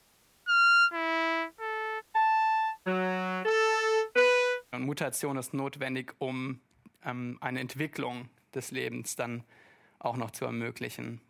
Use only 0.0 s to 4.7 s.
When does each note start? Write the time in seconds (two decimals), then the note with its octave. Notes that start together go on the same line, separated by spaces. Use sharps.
0.48 F6
0.93 E4
1.60 A4
2.16 A5
2.87 F#3
3.45 A4
4.16 B4